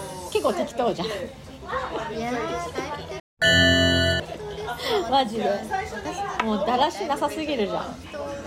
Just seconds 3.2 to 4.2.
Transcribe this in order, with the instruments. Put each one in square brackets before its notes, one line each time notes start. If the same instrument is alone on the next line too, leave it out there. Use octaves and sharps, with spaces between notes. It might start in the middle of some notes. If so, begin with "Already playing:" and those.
[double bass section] F2 C3 [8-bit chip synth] E5 F#6 [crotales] A6 F#7 G7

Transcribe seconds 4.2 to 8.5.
マジで。私もうだらしなさすぎるじゃん。適当だ